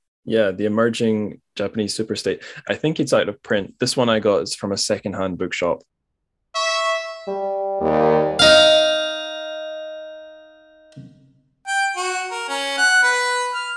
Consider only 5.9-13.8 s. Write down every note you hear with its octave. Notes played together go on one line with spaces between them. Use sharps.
E5 C#6
G3
D#2 G3
D#4 F5
G5
F#4
A#4
C#4
F#5
B4
F6